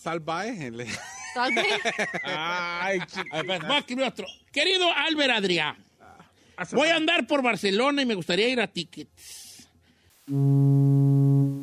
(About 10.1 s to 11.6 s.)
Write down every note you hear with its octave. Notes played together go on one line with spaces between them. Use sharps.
C#3